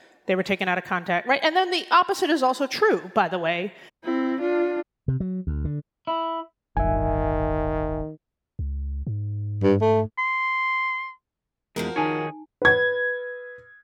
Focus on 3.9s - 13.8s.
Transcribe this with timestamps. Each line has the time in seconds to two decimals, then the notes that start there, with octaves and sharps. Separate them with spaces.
4.04 C4 E4
4.41 D4 F4
5.08 C3
5.20 F#3
5.47 D2
5.65 D3
6.07 E4
6.77 D1 G1 D#3 E5 G#5
8.59 C#2
9.07 G#2
9.63 G2
9.81 A3
10.18 C6
11.76 E2 F3 G#3 F#4 A#4
11.96 D#3 D#4 G#4 C#5 G#5 A5
12.62 B4 G#6